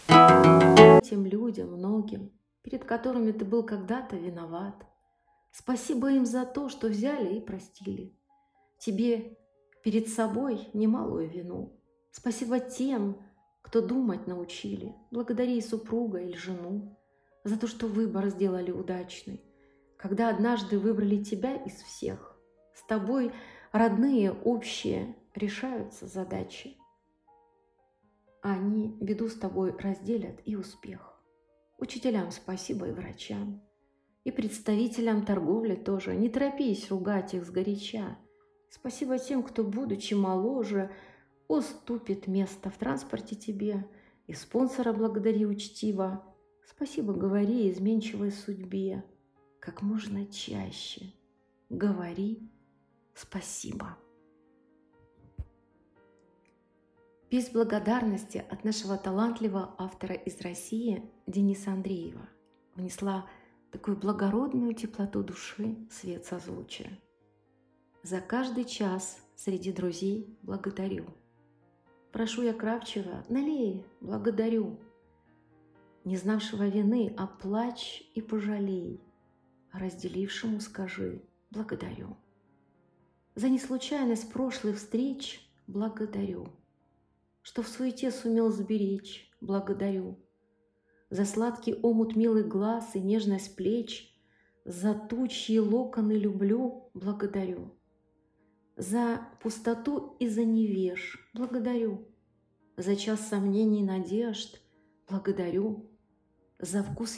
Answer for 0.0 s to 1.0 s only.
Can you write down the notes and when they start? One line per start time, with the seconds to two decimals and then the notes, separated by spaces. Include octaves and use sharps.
0.09 E3 B3 E4
0.28 F#2
0.44 E3
0.60 F#2
0.77 E3 A3 C#4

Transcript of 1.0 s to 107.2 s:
тем людям, многим, перед которыми ты был когда-то виноват. Спасибо им за то, что взяли и простили. Тебе перед собой немалую вину. Спасибо тем, кто думать научили. Благодари супруга или жену за то, что выбор сделали удачный. Когда однажды выбрали тебя из всех, с тобой родные, общие, решаются задачи. Они беду с тобой разделят и успех. Учителям спасибо и врачам. И представителям торговли тоже. Не торопись ругать их сгоряча. Спасибо тем, кто, будучи моложе, уступит место в транспорте тебе, и спонсора благодари учтиво. Спасибо говори изменчивой судьбе. Как можно чаще говори спасибо. Без благодарности от нашего талантливого автора из России Дениса Андреева внесла такую благородную теплоту души свет созвучия. За каждый час среди друзей благодарю– Прошу я Кравчева, налей, благодарю. Не знавшего вины, оплачь и пожалей, разделившему скажи, благодарю. За неслучайность прошлых встреч благодарю, что в суете сумел сберечь, благодарю. За сладкий омут милых глаз и нежность плеч, за тучьи локоны люблю, благодарю за пустоту и за невеж. Благодарю. За час сомнений и надежд. Благодарю. За вкус